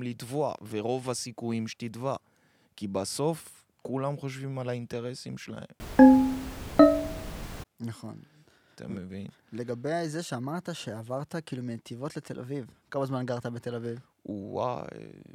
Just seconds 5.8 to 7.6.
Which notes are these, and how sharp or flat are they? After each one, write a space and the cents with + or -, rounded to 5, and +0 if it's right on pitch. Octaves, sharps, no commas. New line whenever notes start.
C4 +0 G#5 +15
D4 +0 E5 -45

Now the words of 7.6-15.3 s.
נכון. אתה מבין? לגבי זה שאמרת שעברת כאילו מנתיבות לתל אביב, כמה זמן גרת בתל אביב? וואי,